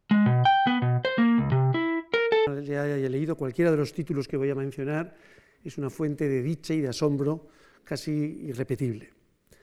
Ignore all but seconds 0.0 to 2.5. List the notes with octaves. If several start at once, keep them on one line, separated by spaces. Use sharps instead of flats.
G#3
B2
G5
B3
B2
C5
A#3
C#2
C3
E4
A#4
A4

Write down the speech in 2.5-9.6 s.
haya leído cualquiera de los títulos que voy a mencionar, es una fuente de dicha y de asombro casi irrepetible.